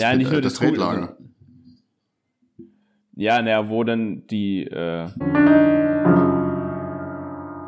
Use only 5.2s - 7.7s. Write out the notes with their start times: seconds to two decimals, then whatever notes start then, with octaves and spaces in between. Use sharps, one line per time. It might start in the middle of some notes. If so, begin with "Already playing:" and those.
Already playing: F2 D3 F3 C#4
5.35 D4
5.47 D#4
6.05 F#2 C#3 F3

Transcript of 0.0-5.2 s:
ja, nicht äh, nur das das Kugel- Tretlager. Ja, naja, wo dann die äh,